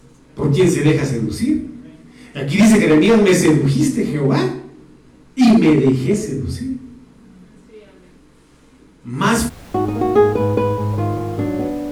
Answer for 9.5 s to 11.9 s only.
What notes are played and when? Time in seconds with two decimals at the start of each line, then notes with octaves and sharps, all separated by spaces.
9.74 G#2 F#4
9.88 D#4
9.95 A#3
10.01 F#4
10.15 G#2 G#4
10.35 G#2 B4
10.57 G#2 B4
10.77 G#2
10.98 D#3 F4
11.17 G#2
11.38 F#3 D4
11.59 B3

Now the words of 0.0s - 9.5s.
por quién se deja seducir. Aquí dice Jeremías, me sedujiste Jehová y me dejé seducir. Más